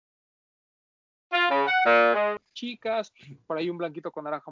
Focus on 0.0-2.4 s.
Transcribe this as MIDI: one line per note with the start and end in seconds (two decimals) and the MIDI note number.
1.32 1.44 65
1.50 1.61 49
1.67 1.82 78
1.85 2.11 46
2.14 2.32 56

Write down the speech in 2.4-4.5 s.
chicas, por ahí un blanquito con naranja